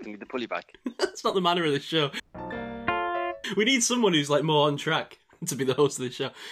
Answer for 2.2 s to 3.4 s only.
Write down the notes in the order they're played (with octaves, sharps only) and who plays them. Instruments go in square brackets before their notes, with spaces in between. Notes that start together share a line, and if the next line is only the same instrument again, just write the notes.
[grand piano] B1 F3 A5
C2 A#3 A6
[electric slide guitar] F4 [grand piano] A4 C#5 A5
[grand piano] C#5 E5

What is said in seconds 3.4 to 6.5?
We need someone who's like more on track to be the host of the show.